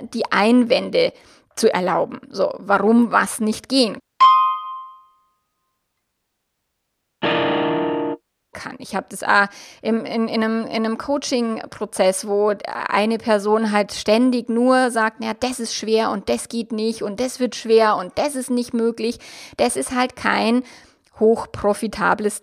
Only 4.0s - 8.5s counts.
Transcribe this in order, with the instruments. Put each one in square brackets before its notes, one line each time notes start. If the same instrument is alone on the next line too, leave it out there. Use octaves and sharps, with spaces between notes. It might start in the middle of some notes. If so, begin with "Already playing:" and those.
[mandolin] C6 C#6 D#6
[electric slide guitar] D4 E4 F4 A#4 D5 D#5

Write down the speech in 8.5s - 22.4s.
kann. Ich habe das auch im, in, in einem, in einem Coaching-Prozess, wo eine Person halt ständig nur sagt, ja, das ist schwer und das geht nicht und das wird schwer und das ist nicht möglich. Das ist halt kein hochprofitables